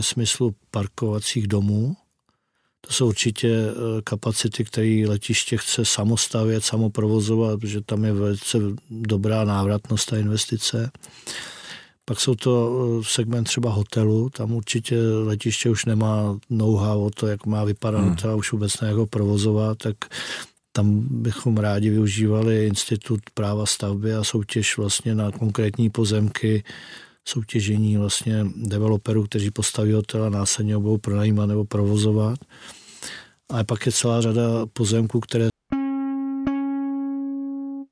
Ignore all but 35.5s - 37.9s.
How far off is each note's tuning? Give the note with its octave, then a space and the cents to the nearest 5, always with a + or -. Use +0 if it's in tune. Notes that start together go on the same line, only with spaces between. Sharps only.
C#4 -35
C#4 -10